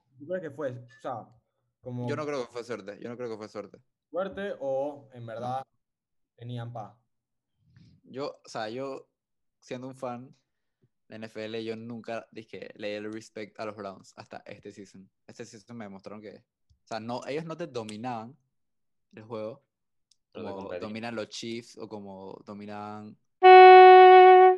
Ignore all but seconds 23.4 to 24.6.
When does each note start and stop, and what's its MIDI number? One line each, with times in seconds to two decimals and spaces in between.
23.44 24.50 66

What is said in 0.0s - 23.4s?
¿Tú crees que fue, o sea, como yo no creo que fue suerte, yo no creo que fue suerte. suerte o en verdad tenían paz? Yo, o sea, yo siendo un fan de NFL, yo nunca dije, le di el respect a los Browns hasta este season. Este season me demostraron que, o sea, no, ellos no te dominaban el juego como dominan los Chiefs o como dominaban